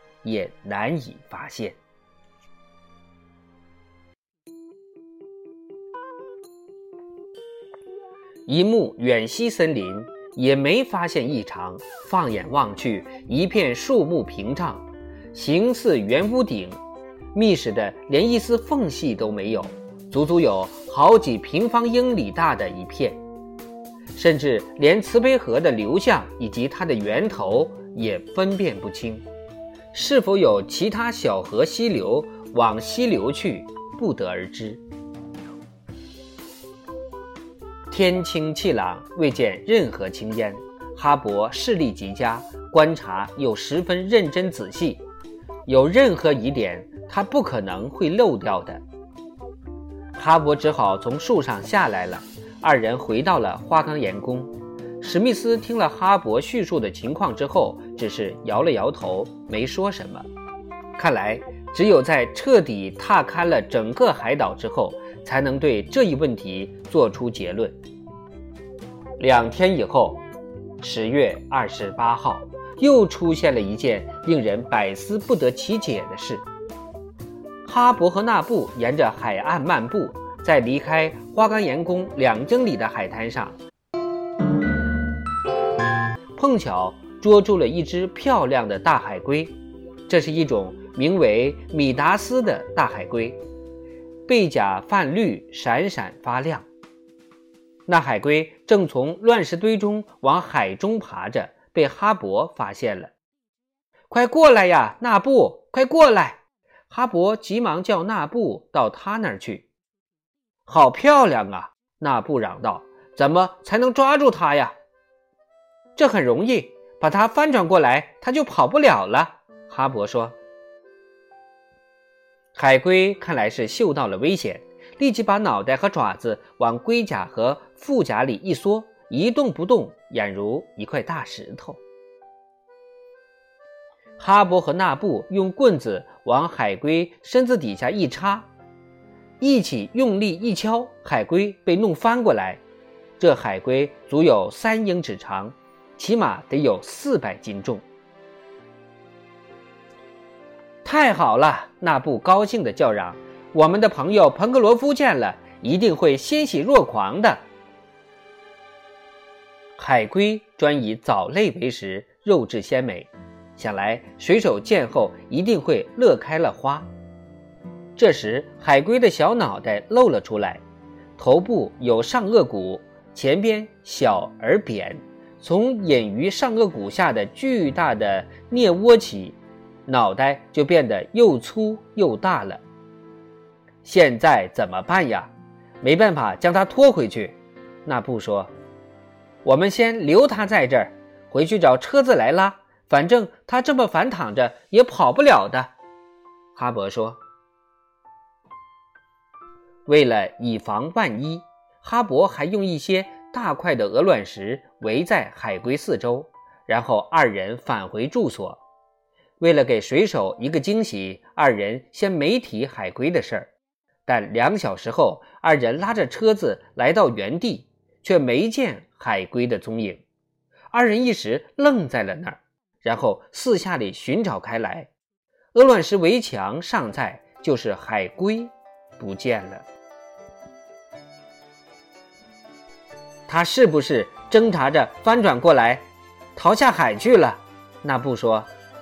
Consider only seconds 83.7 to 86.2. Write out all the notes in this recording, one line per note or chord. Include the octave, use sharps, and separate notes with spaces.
F4 E5
D3 D#3 F#3 G#3 D4
D2 A#3 F#6 B6
E6
F#4 G4 A4 C5 F5 G5
A#2 G5 C6 G#6 A6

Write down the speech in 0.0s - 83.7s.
也难以发现。一目远西森林，也没发现异常。放眼望去，一片树木屏障，形似圆屋顶，密实的连一丝缝隙都没有，足足有好几平方英里大的一片，甚至连慈悲河的流向以及它的源头也分辨不清，是否有其他小河溪流往西流去，不得而知。天清气朗，未见任何青烟。哈勃视力极佳，观察又十分认真仔细，有任何疑点，他不可能会漏掉的。哈勃只好从树上下来了。二人回到了花岗岩宫。史密斯听了哈勃叙述的情况之后，只是摇了摇头，没说什么。看来，只有在彻底踏勘了整个海岛之后。才能对这一问题做出结论。两天以后，十月二十八号，又出现了一件令人百思不得其解的事。哈勃和纳布沿着海岸漫步，在离开花岗岩宫两英里的海滩上，